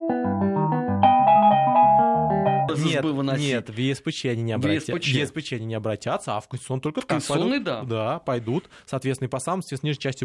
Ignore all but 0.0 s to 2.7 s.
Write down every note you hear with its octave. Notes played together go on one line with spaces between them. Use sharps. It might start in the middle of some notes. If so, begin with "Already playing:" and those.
Already playing: E4
B3
G2
G3
D#3
B3
G2
B3 D#5 G5
C#2
E5 G#5
G#3
G#5
C#3 D#5 G5
B3
E5 G#5
C#2
A#3
D#2
G3
C#3 D#5 G5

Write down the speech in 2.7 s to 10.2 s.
нет, за нет, выносить. Нет, в ЕСПЧ они не В обратятся. В ЕСПЧ они не обратятся, а в Конституционный только так Конституционный, пойдут. да. Да, пойдут, соответственно, и по самым с нижней части.